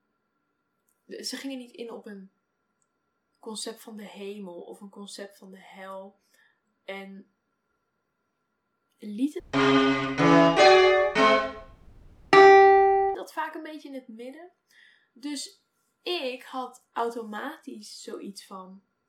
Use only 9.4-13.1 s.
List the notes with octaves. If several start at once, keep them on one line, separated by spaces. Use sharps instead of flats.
C3
C#3 E3
F#4 G#4 D5
G#3 C4
G4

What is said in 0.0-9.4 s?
Ze gingen niet in op een concept van de hemel of een concept van de hel. En lieten